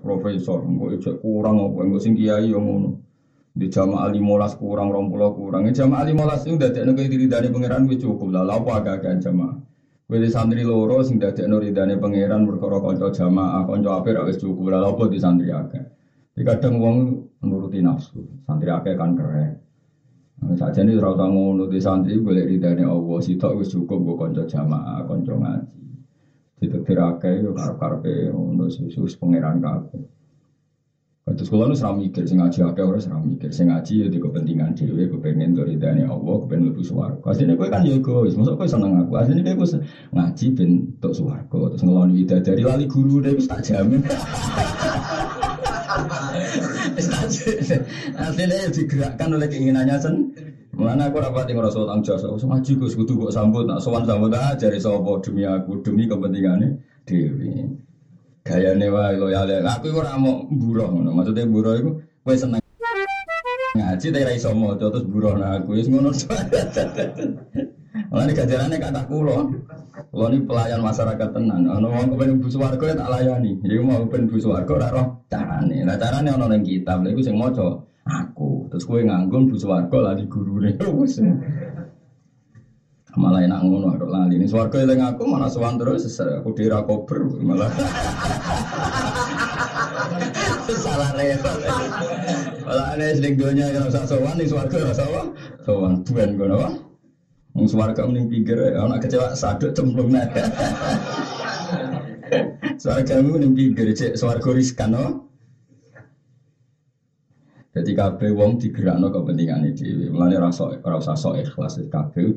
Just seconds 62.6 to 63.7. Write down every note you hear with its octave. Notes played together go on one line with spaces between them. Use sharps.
A#4
G4
G5
E5
B4
C5